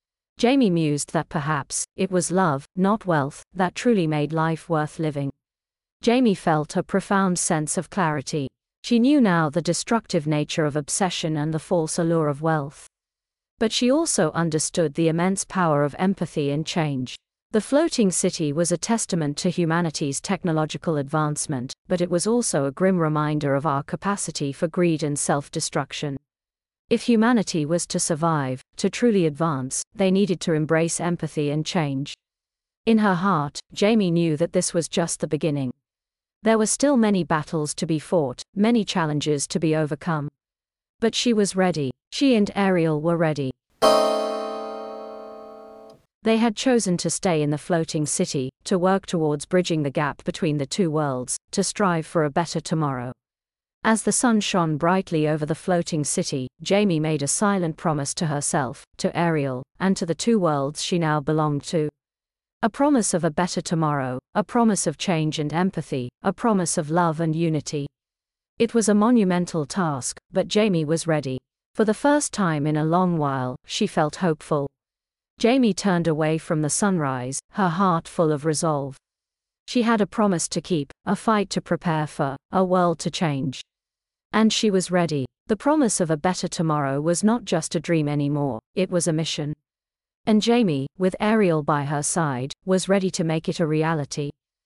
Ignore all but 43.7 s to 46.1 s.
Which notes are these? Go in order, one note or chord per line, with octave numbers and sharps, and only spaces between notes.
A3 C4 C#4 D#4